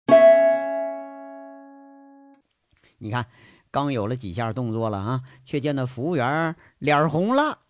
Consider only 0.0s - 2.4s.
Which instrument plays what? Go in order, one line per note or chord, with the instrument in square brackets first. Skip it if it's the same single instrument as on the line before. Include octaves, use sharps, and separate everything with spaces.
[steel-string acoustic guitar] C#4 E5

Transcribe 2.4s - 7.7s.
你看，刚有了几下动作了啊，却见那服务员脸红了。